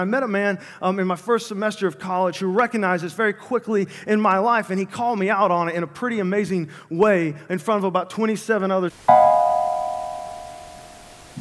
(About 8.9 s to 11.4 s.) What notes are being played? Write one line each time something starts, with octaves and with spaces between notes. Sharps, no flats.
D#5 F5 F#5 G#5 B5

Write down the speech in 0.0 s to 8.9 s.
I met a man um, in my first semester of college who recognized this very quickly in my life, and he called me out on it in a pretty amazing way in front of about 27 other